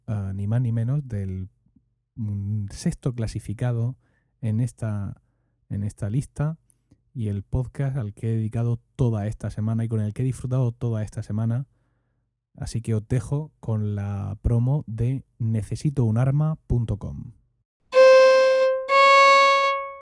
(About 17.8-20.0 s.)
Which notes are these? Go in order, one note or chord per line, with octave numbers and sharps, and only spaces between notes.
C5
C#5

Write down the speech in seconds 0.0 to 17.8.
ah, ni más ni menos del sexto clasificado en esta, en esta lista y el podcast al que he dedicado toda esta semana y con el que he disfrutado toda esta semana. Así que os dejo con la promo de necesitounarma.com.